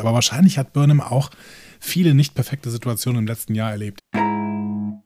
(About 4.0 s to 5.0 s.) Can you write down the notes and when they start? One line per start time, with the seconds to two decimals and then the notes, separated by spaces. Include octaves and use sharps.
4.14 G#2 E4 A#4 A#5